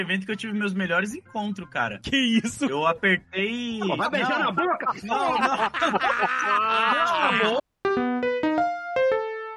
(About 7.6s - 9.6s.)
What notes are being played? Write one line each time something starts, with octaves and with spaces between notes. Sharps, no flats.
G4
B3
B4
D#4
F5
C5
A4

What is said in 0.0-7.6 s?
evento que eu tive meus melhores encontros, cara. que isso? Eu apertei. Pô, vai beijar Não, na boca? Não, não. Ah, Não,